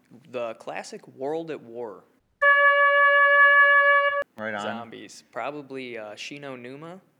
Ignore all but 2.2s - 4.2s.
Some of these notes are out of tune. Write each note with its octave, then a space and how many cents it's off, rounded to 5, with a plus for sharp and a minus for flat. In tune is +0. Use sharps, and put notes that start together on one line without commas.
C#5 +45